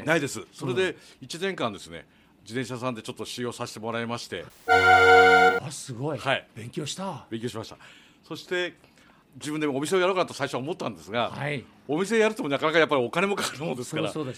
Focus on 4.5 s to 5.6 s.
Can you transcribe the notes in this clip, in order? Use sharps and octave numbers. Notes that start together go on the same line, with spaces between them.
F#2 A#4 F5 F#5 F6 F#6